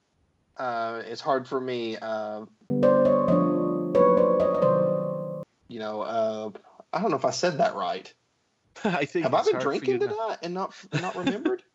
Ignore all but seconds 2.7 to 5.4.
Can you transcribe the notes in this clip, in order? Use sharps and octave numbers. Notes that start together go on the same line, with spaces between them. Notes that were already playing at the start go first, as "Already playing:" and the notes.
Already playing: D3 G3 B3
C5 D5
C#5 D#5
F3 A3 D4 C#5 D#5
F#3 A#3 D#4 B4 C#5
C5 D5
C#5 D#5
D#5
C3 D#3 F#3 C5 D5